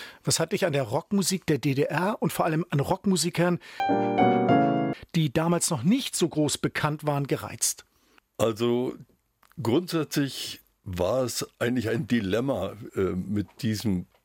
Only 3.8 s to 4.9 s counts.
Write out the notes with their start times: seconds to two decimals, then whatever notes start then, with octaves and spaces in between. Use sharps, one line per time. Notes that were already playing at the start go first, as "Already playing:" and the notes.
Already playing: G5
3.89 A#2 G3 A#3 D4
4.18 B2 G3 A#3 C#4 F#5
4.49 C#3 E3 A3 C#4 F5